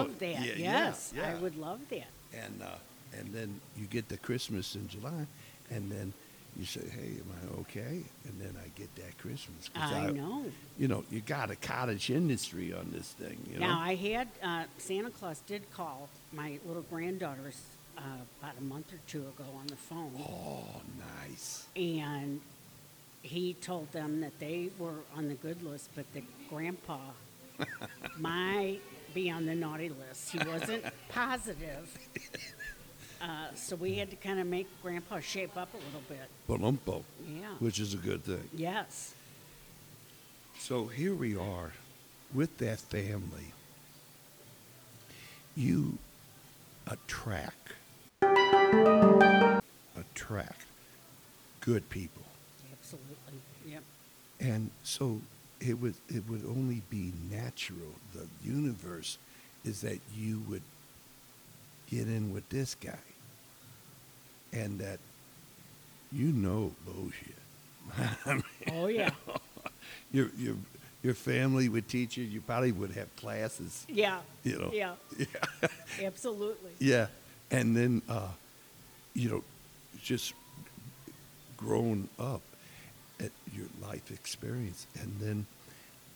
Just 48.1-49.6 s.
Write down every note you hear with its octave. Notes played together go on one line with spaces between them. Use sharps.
G4
B5
G4
A3
D#5
G3
G5
A#4